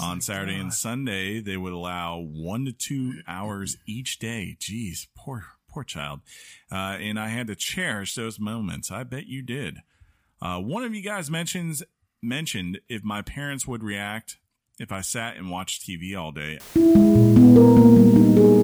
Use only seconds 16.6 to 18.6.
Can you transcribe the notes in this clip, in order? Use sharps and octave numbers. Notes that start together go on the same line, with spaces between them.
E4
G#3
A#2
B3
A#4
A#3
G3
D#4
G#4